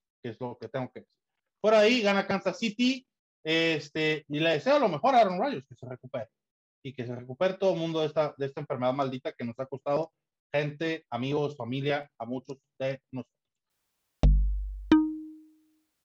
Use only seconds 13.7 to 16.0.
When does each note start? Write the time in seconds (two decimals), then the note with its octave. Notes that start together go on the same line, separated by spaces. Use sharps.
14.23 G1
14.92 D#4